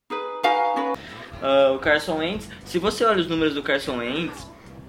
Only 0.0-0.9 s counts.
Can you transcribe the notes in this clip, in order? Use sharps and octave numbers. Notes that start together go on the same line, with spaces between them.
D#4 G#4 B4
D#4 F#4 B4 F5 G#5
C#4 F#4 B4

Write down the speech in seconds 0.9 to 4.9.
Ah, o Carson Wentz, se você olha os números do Carson Wentz, é,